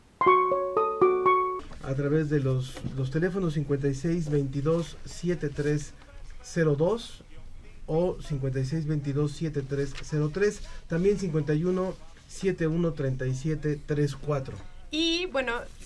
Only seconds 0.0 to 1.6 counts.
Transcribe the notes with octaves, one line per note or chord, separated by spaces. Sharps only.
C6
F#4 C#6
C#5
A4 D#6
F#4 D6
F#4 C#6